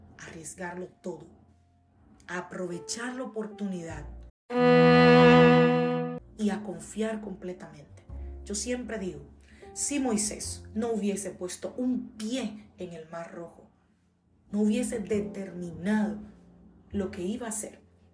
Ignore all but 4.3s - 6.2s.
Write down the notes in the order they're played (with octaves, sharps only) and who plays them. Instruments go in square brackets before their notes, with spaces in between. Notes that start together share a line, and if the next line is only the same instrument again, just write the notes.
[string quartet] E3 B3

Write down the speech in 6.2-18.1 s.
y a confiar completamente. Yo siempre digo, si Moisés no hubiese puesto un pie en el mar rojo, no hubiese determinado lo que iba a hacer,